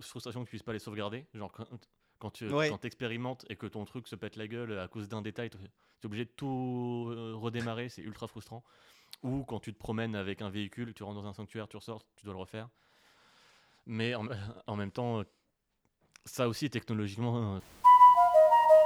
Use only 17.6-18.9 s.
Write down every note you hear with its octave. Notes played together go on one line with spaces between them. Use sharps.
B5
B5
F5
D#5
A#5
D#5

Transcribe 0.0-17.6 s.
frustration que tu puisses pas les sauvegarder, genre quand, quand tu Ouais. quand expérimentes et que ton truc se pète la gueule à cause d'un détail, tu es obligé de tout redémarrer, c'est ultra frustrant. Ou quand tu te promènes avec un véhicule, tu rentres dans un sanctuaire, tu ressors, tu dois le refaire. Mais en, en même temps, ça aussi technologiquement,